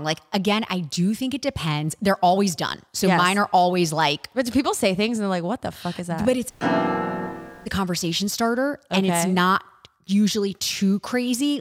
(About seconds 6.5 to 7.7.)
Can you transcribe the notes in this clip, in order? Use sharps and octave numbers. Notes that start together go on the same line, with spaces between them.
F#2 B2 E3 A#3 C4 D4